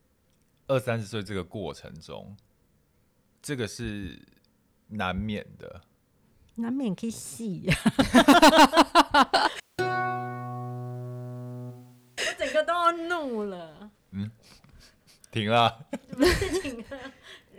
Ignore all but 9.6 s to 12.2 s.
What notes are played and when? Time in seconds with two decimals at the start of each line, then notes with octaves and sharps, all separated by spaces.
9.79 B2 F#4